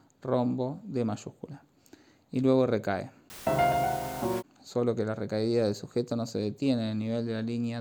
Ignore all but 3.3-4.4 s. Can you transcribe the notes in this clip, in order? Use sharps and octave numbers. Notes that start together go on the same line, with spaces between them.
C#2 C3 D#3 E5
F5
F5
F#5
A#2 F#3